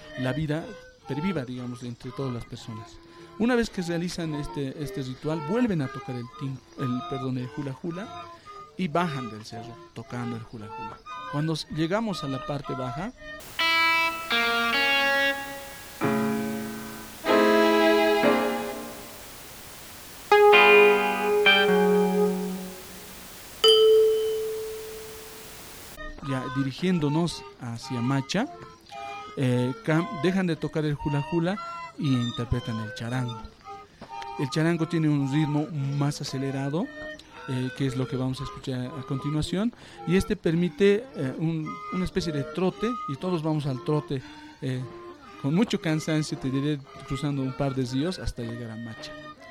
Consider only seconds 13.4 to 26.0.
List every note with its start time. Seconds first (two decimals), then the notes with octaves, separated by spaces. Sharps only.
13.61 E4
14.32 A#3
14.74 C#4
16.01 A2 C#3
17.26 A3 C4 D#4 E4 G#4
18.23 A#3 C4 D4
20.32 G#4
20.53 G3 B3 F4
21.46 G3 G5
21.68 F#3
23.64 A4 G7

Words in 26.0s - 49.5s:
ya dirigiéndonos hacia Macha, eh, dejan de tocar el hula hula y interpretan el charango. El charango tiene un ritmo más acelerado, eh, que es lo que vamos a escuchar a continuación, y este permite eh, un, una especie de trote, y todos vamos al trote con mucho cansancio, te diré, cruzando un par de ríos hasta llegar a Macha.